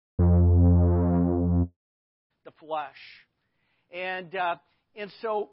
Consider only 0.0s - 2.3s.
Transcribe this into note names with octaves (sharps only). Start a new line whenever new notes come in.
F2